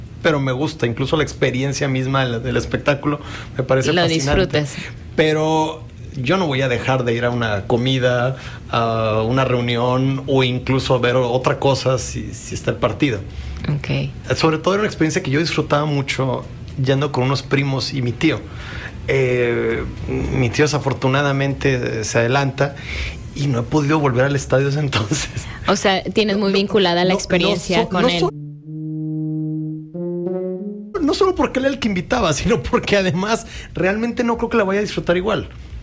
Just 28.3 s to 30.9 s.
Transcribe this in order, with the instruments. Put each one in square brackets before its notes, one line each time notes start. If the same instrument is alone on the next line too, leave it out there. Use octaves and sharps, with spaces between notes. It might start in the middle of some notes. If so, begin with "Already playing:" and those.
Already playing: [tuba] D3
D#3
F3
F#3
G#3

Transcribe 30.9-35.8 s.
no solo porque él era el que invitaba, sino porque además realmente no creo que la vaya a disfrutar igual.